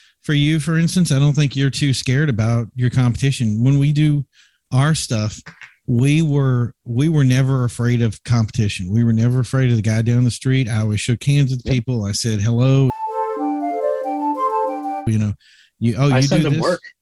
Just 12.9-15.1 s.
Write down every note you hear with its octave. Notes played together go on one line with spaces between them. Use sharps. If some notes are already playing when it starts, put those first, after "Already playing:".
Already playing: A5
A4 C5
D4 G5
F5
A4 C5
D5
D4 G5
A5
A4 C5 C6
A5
D4 G5
G5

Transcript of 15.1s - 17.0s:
You know, you oh I you send do them this? work.